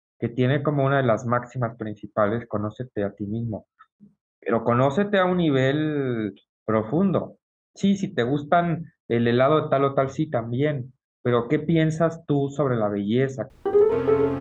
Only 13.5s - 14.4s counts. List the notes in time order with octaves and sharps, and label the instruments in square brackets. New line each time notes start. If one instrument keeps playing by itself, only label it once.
[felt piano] G4
G#4
A4
[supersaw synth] F2 C3 F3 A3 C#4 [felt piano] A#4
[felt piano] A4
A4